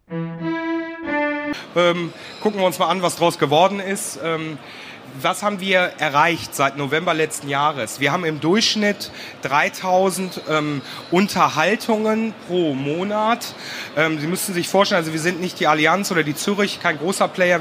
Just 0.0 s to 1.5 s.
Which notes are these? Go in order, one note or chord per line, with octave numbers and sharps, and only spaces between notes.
E3
E4
D4